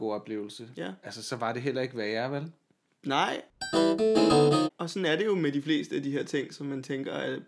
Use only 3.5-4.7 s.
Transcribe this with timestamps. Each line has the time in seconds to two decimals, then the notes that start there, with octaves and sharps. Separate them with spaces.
3.61 G5
3.73 E3 G3 G4 B4 E5
3.99 A3
4.15 D#3 E3 G#3 A3 C4 C#4
4.30 D3 B3 C4 D#4 C#5 G#5
4.51 D#3 F3 D#4 C#5 D#6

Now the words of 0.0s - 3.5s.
god oplevelse. Ja. Altså, så var det heller ikke værre, vel? Nej,